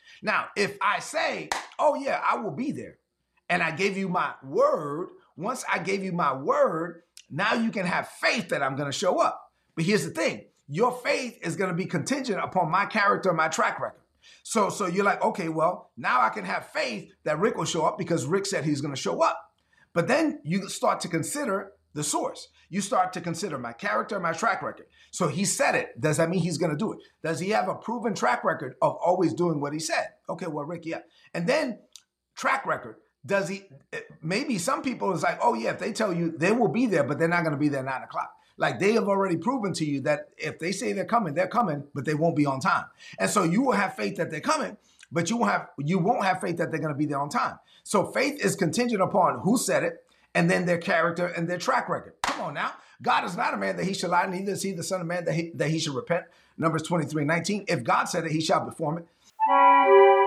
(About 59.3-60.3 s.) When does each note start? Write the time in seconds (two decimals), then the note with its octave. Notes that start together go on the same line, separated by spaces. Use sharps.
59.39 A5
59.46 C#4 G5 B5
59.83 G4 C#5